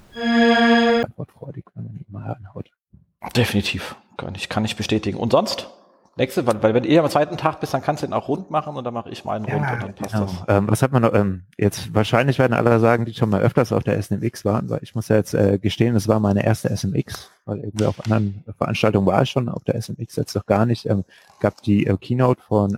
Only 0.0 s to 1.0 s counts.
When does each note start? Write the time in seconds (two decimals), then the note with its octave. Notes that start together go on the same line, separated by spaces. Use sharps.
0.11 A#3 G#6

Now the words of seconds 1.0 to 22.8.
antwortfreudig, wenn man ihn mal anhaut. Definitiv, kann ich, kann ich bestätigen. Und sonst? Nächste, weil, weil wenn ihr am zweiten Tag bist, dann kannst du ihn auch rund machen und dann mache ich meinen ja, rund und dann passt genau. das. Ähm, was hat man noch? Ähm, jetzt wahrscheinlich werden alle sagen, die schon mal öfters auf der SMX waren, weil ich muss ja jetzt äh, gestehen, es war meine erste SMX, weil irgendwie auf anderen Veranstaltungen war ich schon, auf der SMX jetzt doch gar nicht. Ähm, gab die äh, Keynote von